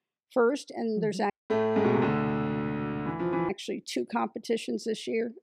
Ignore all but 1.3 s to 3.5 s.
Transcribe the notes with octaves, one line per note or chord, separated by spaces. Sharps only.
A2 A3
G#2 G#3
B2
C3
D2 D3
E3
F3
E3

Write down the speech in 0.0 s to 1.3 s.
1st, and there's Mm-hmm.